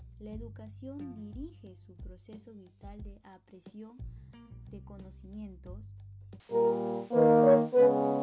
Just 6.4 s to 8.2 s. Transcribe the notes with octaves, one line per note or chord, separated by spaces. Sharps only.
A#2 G3 A#3 A#4
D#3 A#3 B4
C#5
C#3 G#3 B3 B4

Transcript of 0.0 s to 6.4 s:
la educación dirige su proceso vital de apreciación de conocimientos,